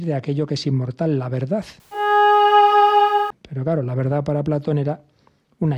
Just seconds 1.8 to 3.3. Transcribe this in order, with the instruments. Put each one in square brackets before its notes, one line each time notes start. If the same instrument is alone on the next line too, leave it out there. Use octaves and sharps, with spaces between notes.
[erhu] G#4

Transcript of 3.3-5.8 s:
Pero claro, la verdad para Platón era una